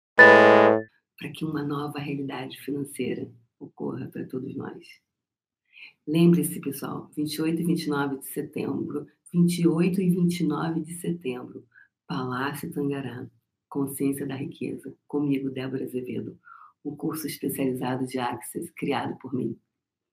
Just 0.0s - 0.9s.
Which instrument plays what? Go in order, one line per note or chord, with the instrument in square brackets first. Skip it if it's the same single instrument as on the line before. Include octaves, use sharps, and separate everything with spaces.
[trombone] A2 [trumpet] G#3 [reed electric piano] B4 [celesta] A6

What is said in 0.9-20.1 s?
para que uma nova realidade financeira ocorra para todos nós. Lembre-se, pessoal, 28 e 29 de setembro, 28 e 29 de setembro, Palácio Tangará, Consciência da Riqueza, comigo, Débora Azevedo, um curso especializado de Access criado por mim.